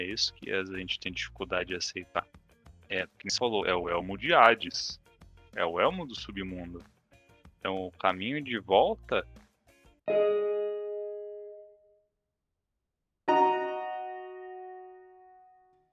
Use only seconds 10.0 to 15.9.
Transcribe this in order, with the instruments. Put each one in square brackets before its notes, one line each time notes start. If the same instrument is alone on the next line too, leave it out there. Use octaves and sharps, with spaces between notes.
[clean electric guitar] G#4 D#5
[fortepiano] F#4 D#5 A#5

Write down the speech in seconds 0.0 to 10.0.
É isso que a gente tem dificuldade de aceitar. É, quem falou, é o elmo de Hades. É o elmo do submundo. Então o caminho de volta